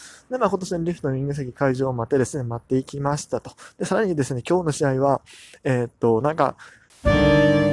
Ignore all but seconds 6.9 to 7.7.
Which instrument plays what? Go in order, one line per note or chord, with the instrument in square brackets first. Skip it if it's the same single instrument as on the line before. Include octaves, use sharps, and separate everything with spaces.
[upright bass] G#2 G3 [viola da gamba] D3 D#3 [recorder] D5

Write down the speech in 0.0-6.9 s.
う。で、まあ今年のリフトのウィング席会場を待ってですね、待っていきましたと。で、さらにですね、今日の試合は、えー、っと、なんか、